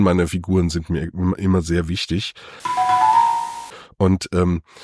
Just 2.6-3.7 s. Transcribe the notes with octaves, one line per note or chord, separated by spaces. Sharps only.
B5
F#5
B5
A5
A#5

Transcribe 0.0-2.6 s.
meiner Figuren sind mir immer sehr wichtig.